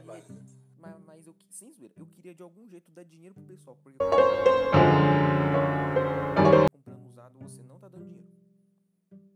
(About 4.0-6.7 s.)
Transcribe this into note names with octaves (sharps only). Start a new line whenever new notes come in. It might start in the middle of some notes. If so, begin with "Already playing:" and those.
Already playing: F#2 A#4 C#5
C#5
C5
C5
F#2 D3 F3 G#3
C#5
C5
F#2 D#3 G3 D5
C#5
C5